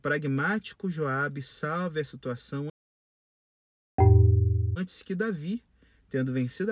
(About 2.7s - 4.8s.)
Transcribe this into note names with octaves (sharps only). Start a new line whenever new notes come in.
F2 A2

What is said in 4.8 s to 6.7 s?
antes que Davi, tendo vencido